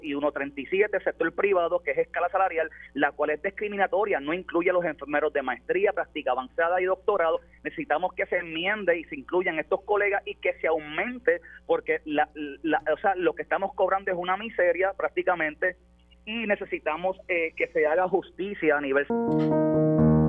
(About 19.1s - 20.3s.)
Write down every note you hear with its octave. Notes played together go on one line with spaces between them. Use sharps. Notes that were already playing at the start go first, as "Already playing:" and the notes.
Already playing: A#3
D#3
D#4
D#3
D#2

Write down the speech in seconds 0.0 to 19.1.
y 137, sector privado, que es escala salarial, la cual es discriminatoria, no incluye a los enfermeros de maestría, práctica avanzada y doctorado. Necesitamos que se enmiende y se incluyan estos colegas y que se aumente, porque la, o sea, lo que estamos cobrando es una miseria prácticamente y necesitamos eh, que se haga justicia a nivel